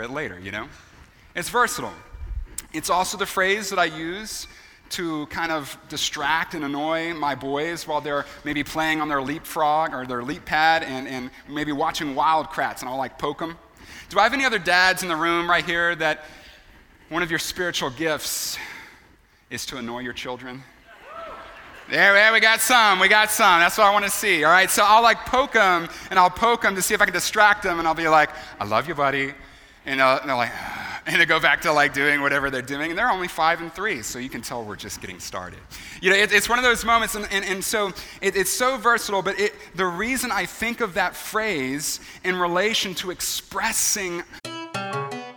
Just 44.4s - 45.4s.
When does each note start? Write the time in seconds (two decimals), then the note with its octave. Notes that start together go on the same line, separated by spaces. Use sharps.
44.45 E4
44.74 G3
44.93 C#3
45.11 B3